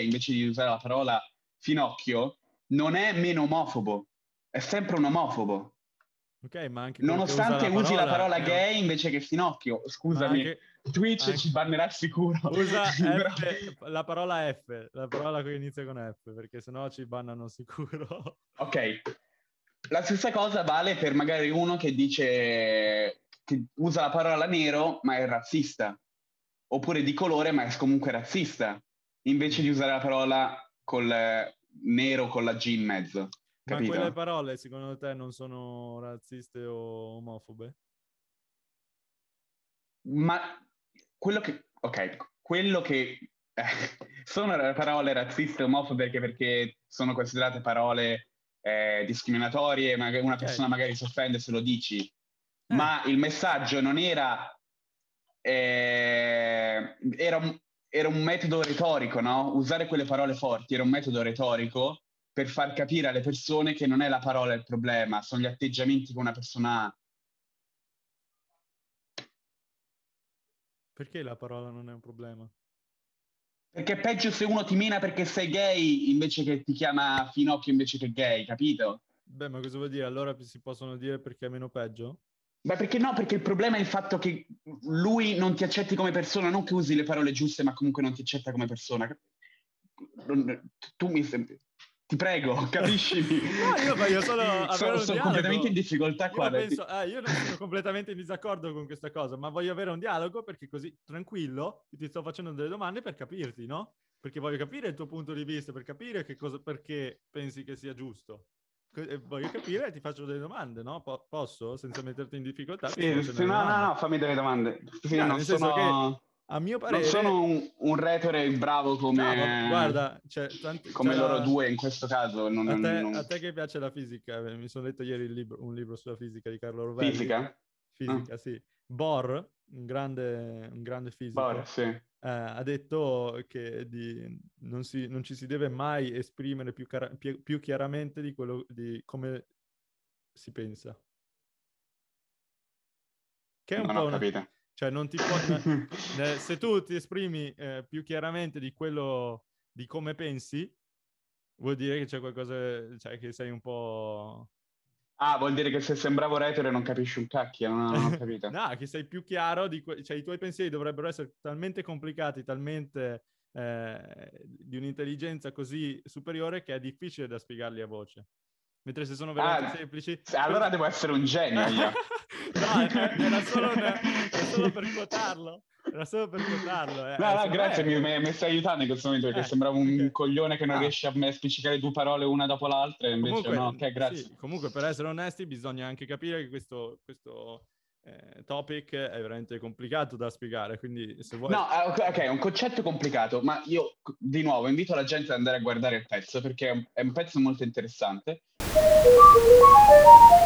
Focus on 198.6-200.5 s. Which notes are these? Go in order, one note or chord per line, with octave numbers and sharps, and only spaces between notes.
D#5
D#5
B4
D6
A#4
B4
C#6
G#5
D5
A#5
A#5
F5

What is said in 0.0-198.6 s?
invece di usare la parola finocchio, non è meno omofobo, è sempre un omofobo. Ok, ma anche Nonostante usi la parola, la parola gay invece che finocchio, scusami, anche, Twitch anche... ci bannerà sicuro. Usa F, la parola F, la parola che inizia con F, perché sennò ci bannano sicuro. Ok, la stessa cosa vale per magari uno che dice che usa la parola nero ma è razzista, oppure di colore ma è comunque razzista, invece di usare la parola col nero con la G in mezzo. Capito? Ma quelle parole secondo te non sono razziste o omofobe? Ma quello che... Ok, quello che... Eh, sono parole razziste e omofobe perché, perché sono considerate parole eh, discriminatorie, una okay. persona magari si offende se lo dici, eh. ma il messaggio non era... Eh, era, un, era un metodo retorico, no? Usare quelle parole forti era un metodo retorico per far capire alle persone che non è la parola il problema, sono gli atteggiamenti che una persona ha. Perché la parola non è un problema? Perché è peggio se uno ti mena perché sei gay invece che ti chiama finocchio invece che gay, capito? Beh, ma cosa vuol dire? Allora si possono dire perché è meno peggio? Beh, perché no? Perché il problema è il fatto che lui non ti accetti come persona, non che usi le parole giuste, ma comunque non ti accetta come persona. Tu mi sembri ti prego, capiscimi. no, io voglio solo sono, sono completamente in difficoltà qua. Io, penso, eh, io non sono completamente in disaccordo con questa cosa, ma voglio avere un dialogo perché così tranquillo ti sto facendo delle domande per capirti, no? Perché voglio capire il tuo punto di vista, per capire che cosa, perché pensi che sia giusto. Voglio capire e ti faccio delle domande, no? Po- posso? Senza metterti in difficoltà? Sì, sì no, no, no, fammi delle domande. Sì, no, non sono... Che a mio parere... Non sono un, un retore bravo come, no, guarda, cioè, tanti, come loro due in questo caso. Non, a, te, non... a, te, che piace la fisica, eh, mi sono letto ieri libro, un libro sulla fisica di Carlo Rovelli. Fisica? Fisica, ah. sì. Bohr, un grande, un grande fisico, Bohr, sì. eh, ha detto che di, non, si, non, ci si deve mai esprimere più, cara- più, più chiaramente di, quello, di come si pensa. Che è un non po' una... Capito cioè, non ti può... se tu ti esprimi eh, più chiaramente di quello, di come pensi, vuol dire che c'è qualcosa, cioè che sei un po'... Ah, vuol dire che se sembravo retore non capisci un cacchio, non ho capito. no, che sei più chiaro, di que- cioè i tuoi pensieri dovrebbero essere talmente complicati, talmente eh, di un'intelligenza così superiore che è difficile da spiegarli a voce. Mentre se sono veramente ah, semplici... Allora devo essere un genio io. no, era solo, una, era solo per quotarlo. Era solo per quotarlo. Eh. No, no, grazie, mi, mi, stai aiutando in questo momento perché eh, sembrava un okay. coglione che non ah. riesce a me spiccicare due parole una dopo l'altra. Invece comunque, no, ok, grazie. Sì, comunque, per essere onesti, bisogna anche capire che questo, questo eh, topic è veramente complicato da spiegare. Quindi, se vuoi. No, eh, ok, è un concetto complicato, ma io di nuovo invito la gente ad andare a guardare il pezzo perché è un, è un pezzo molto interessante